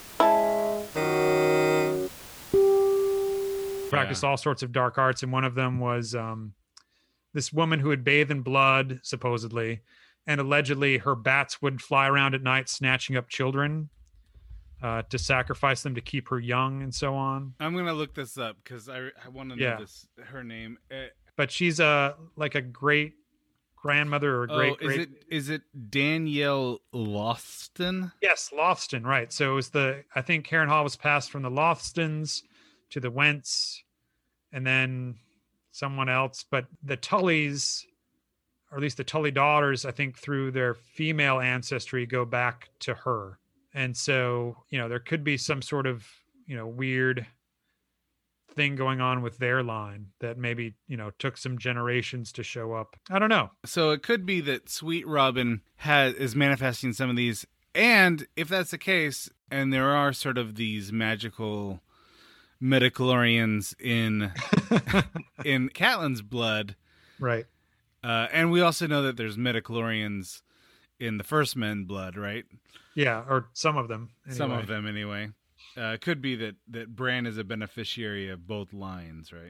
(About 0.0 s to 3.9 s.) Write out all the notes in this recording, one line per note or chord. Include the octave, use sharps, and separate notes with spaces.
G#3 C#4 E4 E5 A5
F#2 D#3
G4